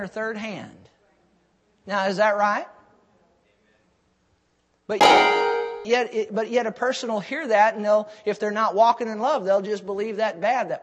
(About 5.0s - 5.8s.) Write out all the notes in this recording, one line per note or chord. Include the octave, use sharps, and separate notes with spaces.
G#4 A#4 B4 F#5 G5